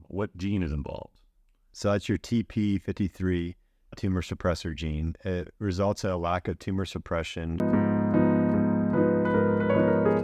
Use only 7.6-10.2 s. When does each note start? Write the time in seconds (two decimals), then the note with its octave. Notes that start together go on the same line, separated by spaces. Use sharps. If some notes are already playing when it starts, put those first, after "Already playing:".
Already playing: G#2 F3 B3 D#4
7.73 G#2
8.14 F3 B3 D#4
8.54 G#2
8.93 F3 B3 D#4 B4
9.25 B4
9.34 G#2 A#4
9.60 B4
9.69 C#5
9.74 F3 B3 D#4 B4
9.88 A#4
10.05 G#4